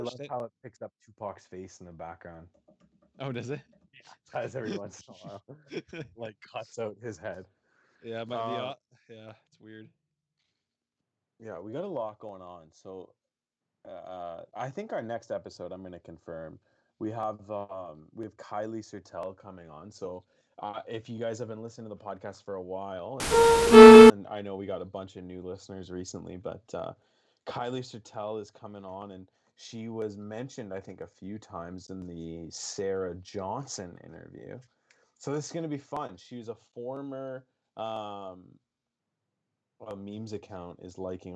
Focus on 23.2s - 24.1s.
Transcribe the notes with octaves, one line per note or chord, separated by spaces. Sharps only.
A#4
A#3 A4